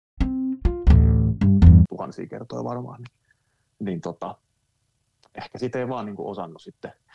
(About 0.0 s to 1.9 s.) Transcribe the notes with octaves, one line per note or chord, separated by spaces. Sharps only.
C4
F4
A1 D2
G2
E2 G2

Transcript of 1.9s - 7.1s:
tuhansia kertoja varmaan, niin, niin tota, ehkä siitä ei vaan niin kuin osannut sitten